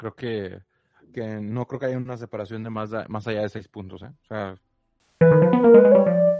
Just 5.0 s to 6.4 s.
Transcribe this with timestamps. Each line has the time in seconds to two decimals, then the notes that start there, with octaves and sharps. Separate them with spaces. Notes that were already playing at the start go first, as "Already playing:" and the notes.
5.21 E3 B4
5.31 D#3
5.42 F3
5.53 B3
5.63 A#3 A#4
5.74 G#3
5.78 B4
5.85 G#3
5.92 G3 C#5
6.06 F3 D5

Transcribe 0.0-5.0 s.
creo que, que no creo que haya una separación de más, más allá de seis puntos, ¿eh? O sea,